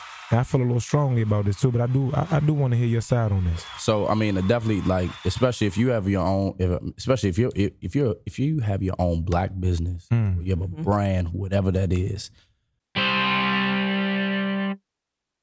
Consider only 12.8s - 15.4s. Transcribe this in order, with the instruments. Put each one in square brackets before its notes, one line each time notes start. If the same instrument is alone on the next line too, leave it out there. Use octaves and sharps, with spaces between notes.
[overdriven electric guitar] G3 C5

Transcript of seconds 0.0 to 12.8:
And I feel a little strongly about this too. But I do I, I do want to hear your side on this. So I mean, uh, definitely like, especially if you have your own, if, especially if you if, if you're if you have your own black business, hmm. or you have a mm-hmm. brand, whatever that is,